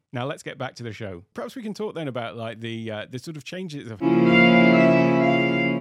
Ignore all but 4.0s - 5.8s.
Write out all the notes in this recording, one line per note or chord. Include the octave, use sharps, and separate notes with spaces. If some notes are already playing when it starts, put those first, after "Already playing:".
Already playing: C#3 F3 A#3 C#4 E4
F5
E5
F5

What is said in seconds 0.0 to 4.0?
Now, let's get back to the show. Perhaps we can talk then about like the uh, the sort of changes that have